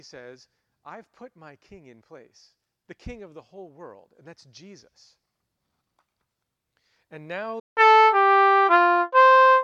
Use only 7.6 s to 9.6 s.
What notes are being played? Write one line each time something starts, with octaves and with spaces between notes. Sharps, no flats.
A4
G4
F4
C5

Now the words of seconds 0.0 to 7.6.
says, I've put my king in place, the king of the whole world, and that's Jesus. And now